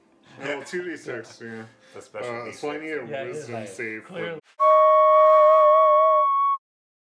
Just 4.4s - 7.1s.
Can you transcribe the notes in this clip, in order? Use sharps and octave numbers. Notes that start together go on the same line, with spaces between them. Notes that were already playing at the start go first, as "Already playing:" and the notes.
D#5 C#6